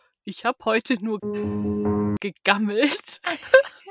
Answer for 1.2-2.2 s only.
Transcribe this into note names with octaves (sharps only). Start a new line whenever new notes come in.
G#3
G#2
G#2
G#2